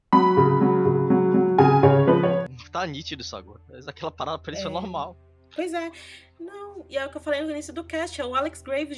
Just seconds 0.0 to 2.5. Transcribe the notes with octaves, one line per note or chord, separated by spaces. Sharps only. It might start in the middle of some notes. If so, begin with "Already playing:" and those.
F#3 B5
C#3
F#3
C#3
F#3
F#3
C#3 G#5
C#3 C#5
F3 B4
C#5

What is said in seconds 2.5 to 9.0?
Tá nítido isso agora. Mas aquela parada pra eles foi É. normal. Pois é. Não, e é o que eu falei no início do cast, é o Alex Graves